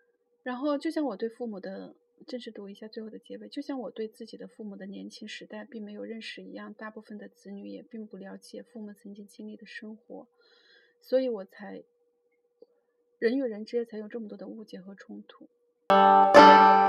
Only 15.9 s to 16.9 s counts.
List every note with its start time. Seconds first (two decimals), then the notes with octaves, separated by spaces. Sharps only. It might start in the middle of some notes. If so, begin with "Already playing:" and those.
Already playing: G3 D4 A4
16.34 G3 D4 A4 D5